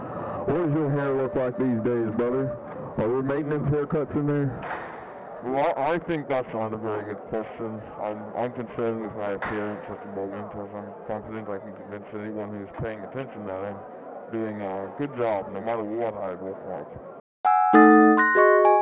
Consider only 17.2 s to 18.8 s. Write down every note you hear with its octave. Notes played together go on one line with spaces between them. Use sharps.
F#5 G#5 E6
A3 D#4 A4 F#5 D#6 A6
C6 F#6 A#6
F#4 G#4 D#5 C#6
G#5